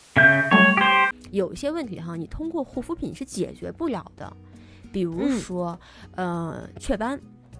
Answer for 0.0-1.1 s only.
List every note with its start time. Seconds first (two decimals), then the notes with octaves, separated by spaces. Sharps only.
0.17 C#3 E5 G6
0.51 F#3 G3 A3 C#5
0.77 G4 C5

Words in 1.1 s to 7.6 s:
有一些问题哈，你通过护肤品是解决不了的，比如嗯说、呃雀斑，